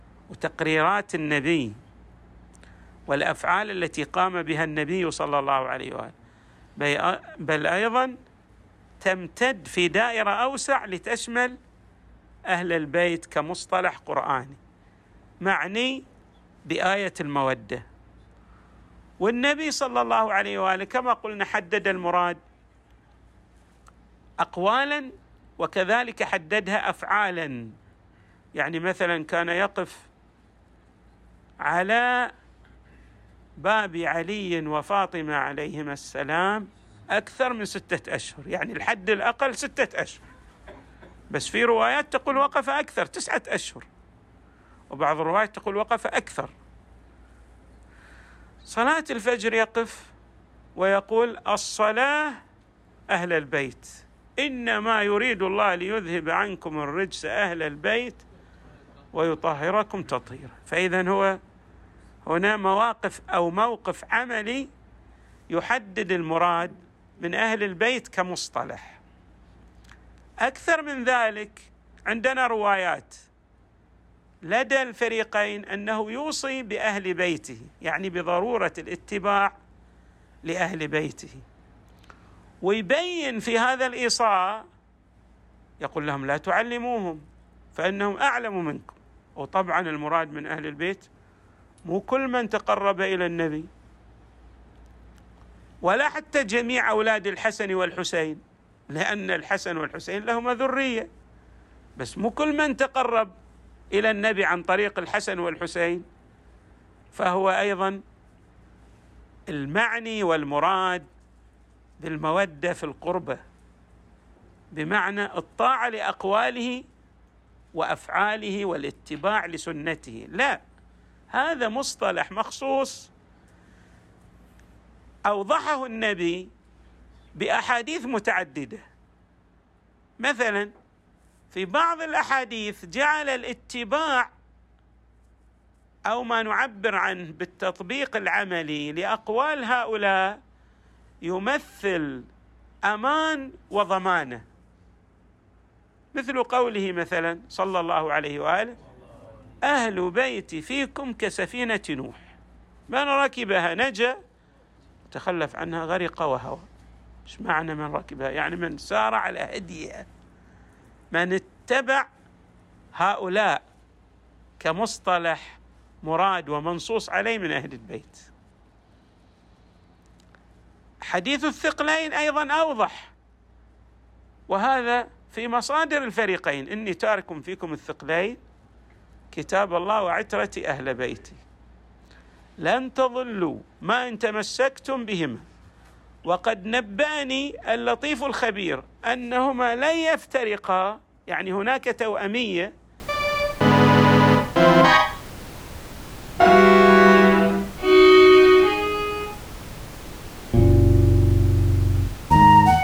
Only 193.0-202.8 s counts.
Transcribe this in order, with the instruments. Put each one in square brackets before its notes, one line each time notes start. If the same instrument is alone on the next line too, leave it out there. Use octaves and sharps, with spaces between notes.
[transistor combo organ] D5
G#2 D3 B3
E3 F3 C4
D#5 G5 G#5 A#5 B5 C#6
[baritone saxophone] E3 [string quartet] G3 [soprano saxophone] F#4 [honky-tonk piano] F5
[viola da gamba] D#4 F#4
G#4
[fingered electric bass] F#1 A#2
[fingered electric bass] D#2 G#2 [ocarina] A#5
[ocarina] F#5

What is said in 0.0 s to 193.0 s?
وتقريرات النبي والأفعال التي قام بها النبي صلى الله عليه وآله بل أيضا تمتد في دائرة أوسع لتشمل أهل البيت كمصطلح قرآني معني بآية المودة. والنبي صلى الله عليه وآله كما قلنا حدد المراد اقوالا وكذلك حددها افعالا. يعني مثلا كان يقف على باب علي وفاطمة عليهما السلام أكثر من ستة أشهر يعني الحد الأقل ستة أشهر. بس في روايات تقول وقف أكثر تسعة أشهر. وبعض الروايات تقول وقف أكثر. صلاة الفجر يقف ويقول الصلاة أهل البيت. إنما يريد الله ليذهب عنكم الرجس أهل البيت ويطهركم تطهيرا. فاذا هو هنا مواقف أو موقف عملي يحدد المراد من أهل البيت كمصطلح. أكثر من ذلك عندنا روايات لدى الفريقين أنه يوصي بأهل بيته يعني بضرورة الاتباع لأهل بيته. ويبين في هذا الإيصاء يقول لهم لا تعلموهم فإنهم أعلم منكم. وطبعا المراد من أهل البيت مو كل من تقرب إلى النبي ولا حتى جميع أولاد الحسن والحسين لأن الحسن والحسين لهما ذرية بس مو كل من تقرب إلى النبي عن طريق الحسن والحسين فهو أيضا المعني والمراد بالمودة في القربة بمعنى الطاعة لأقواله وأفعاله والاتباع لسنته. لا هذا مصطلح مخصوص أوضحه النبي بأحاديث متعددة. مثلا في بعض الأحاديث جعل الاتباع أو ما نعبر عنه بالتطبيق العملي لأقوال هؤلاء يمثل أمان وضمانة. مثل قوله مثلا صلى الله عليه وآله أهل بيتي فيكم كسفينة نوح. من ركبها نجا. تخلف عنها غرق وهوى. إيش معنى من ركبها يعني من سار على هديها. من اتبع هؤلاء كمصطلح مراد ومنصوص عليه من أهل البيت. حديث الثقلين أيضا أوضح وهذا في مصادر الفريقين. إني تارك فيكم الثقلين كتاب الله وعترة أهل بيتي. لن تضلوا ما إن تمسكتم بهما. وقد نبأني اللطيف الخبير أنهما لن يفترقا يعني هناك توأمية